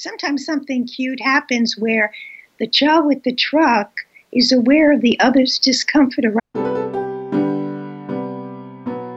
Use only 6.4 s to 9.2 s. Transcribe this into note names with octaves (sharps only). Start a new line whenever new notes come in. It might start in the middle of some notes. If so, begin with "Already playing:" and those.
C3 G3 B3 A4
B4
A4
G4
D3 G3 B3
C3 G3 B3
B2 F#3 B3